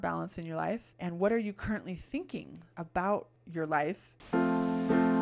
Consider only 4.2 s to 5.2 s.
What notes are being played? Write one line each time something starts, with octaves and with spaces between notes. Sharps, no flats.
F3 A3 C4 F4
F3 A3 C4 F4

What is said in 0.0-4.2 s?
balance in your life? And what are you currently thinking about your life